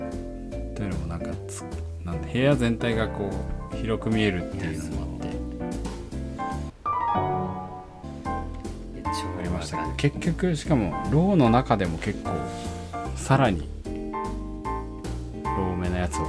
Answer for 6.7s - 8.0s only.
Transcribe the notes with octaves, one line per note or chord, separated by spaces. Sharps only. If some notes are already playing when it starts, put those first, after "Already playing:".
D6
B5
A#5
G#5
F#2 D3 F#3 F#5